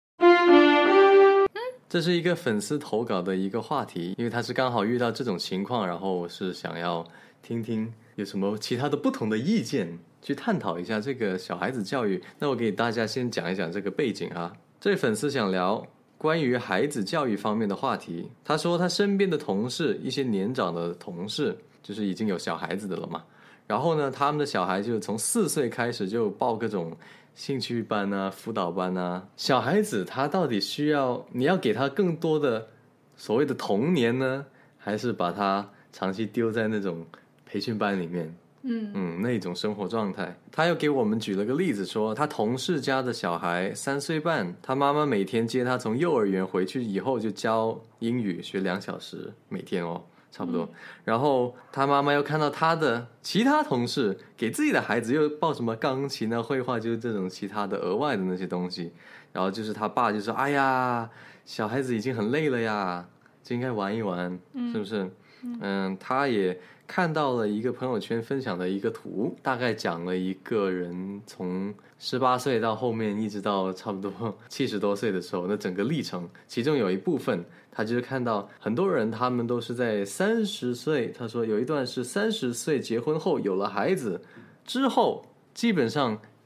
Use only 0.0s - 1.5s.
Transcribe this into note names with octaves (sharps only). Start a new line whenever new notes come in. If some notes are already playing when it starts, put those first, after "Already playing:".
F4
D4
G4